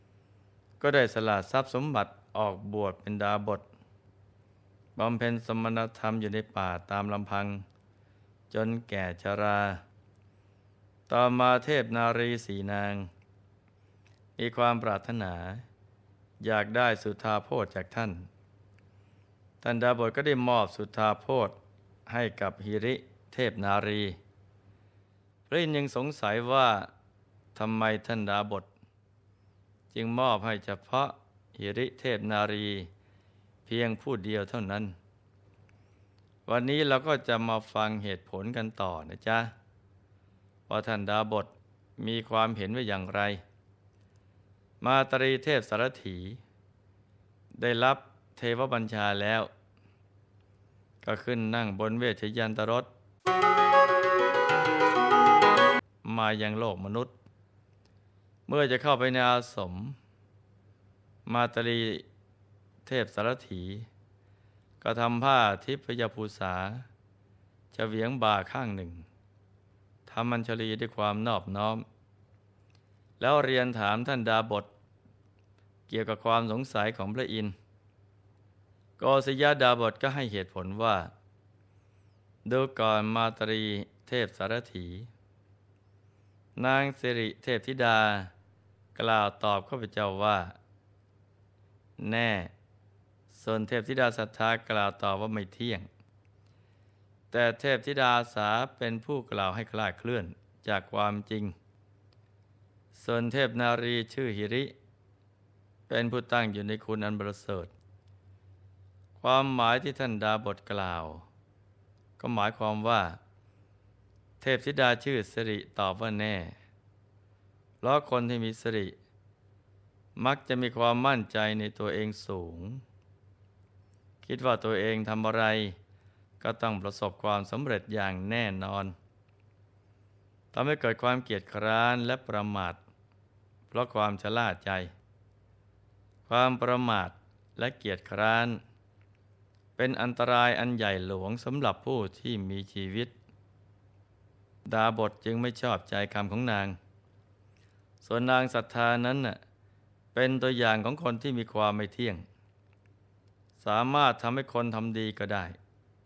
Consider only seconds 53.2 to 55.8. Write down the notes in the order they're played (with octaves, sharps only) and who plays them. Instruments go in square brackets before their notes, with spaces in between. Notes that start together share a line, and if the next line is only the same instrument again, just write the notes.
[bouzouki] F#3 [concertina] F#4
[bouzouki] F#3 [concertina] G#4
[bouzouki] C#4 [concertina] G#4
[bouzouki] G#4 [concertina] C#5
[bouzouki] F#3 [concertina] C#5
[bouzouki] F#3 [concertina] C#5
[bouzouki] C#4 [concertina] B4
[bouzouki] G#4 [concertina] B4
[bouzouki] D#3
D#3
[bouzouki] G#3 [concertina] B4
[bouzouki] B3 [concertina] F#4
[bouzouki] D#3 [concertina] G#4
[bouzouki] D#3
[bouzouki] G#3 [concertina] B4
[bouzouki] B3 [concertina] C#5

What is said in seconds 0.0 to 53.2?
ก็ได้สละทรัพย์สมบัติออกบวชเป็นดาบทบำเพ็ญสมณธรรมอยู่ในป่าตามลำพังจนแก่ชราต่อมาเทพนารีสีนางมีความปรารถนาอยากได้สุธาโพธจากท่านท่านดาบทก็ได้มอบสุธาโพธให้กับฮิริเทพนารีพระอินยังสงสัยว่าทำไมท่านดาบทจึงมอบให้เฉพาะฮิริเทพนารีเพียงผู้เดียวเท่านั้นวันนี้เราก็จะมาฟังเหตุผลกันต่อนะจ๊ะว่าท่านดาบทมีความเห็นว่าอย่างไรมาตรีเทพสารถีได้รับเทวบัญชาแล้วก็ขึ้นนั่งบนเวชยันตรส